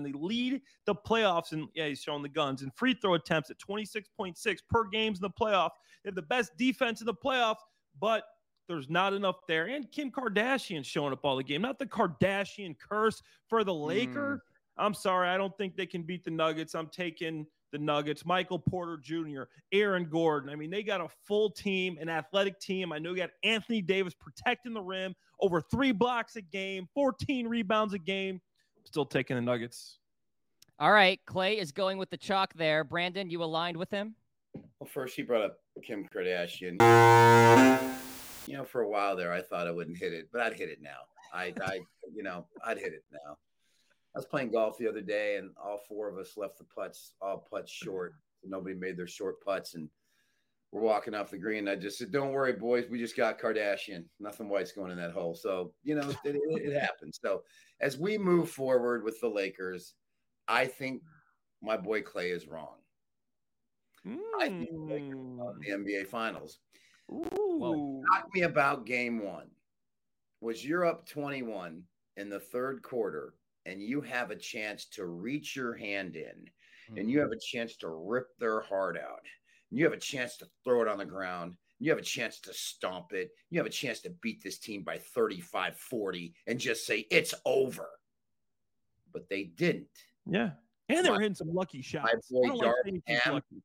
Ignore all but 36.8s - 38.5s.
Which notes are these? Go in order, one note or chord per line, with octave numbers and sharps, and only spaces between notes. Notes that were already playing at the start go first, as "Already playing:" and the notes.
Already playing: A#2
C3